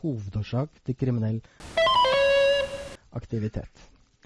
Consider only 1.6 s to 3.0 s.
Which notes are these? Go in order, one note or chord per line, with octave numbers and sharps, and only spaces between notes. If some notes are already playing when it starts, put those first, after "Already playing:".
E5
C6
B5
C5
C#5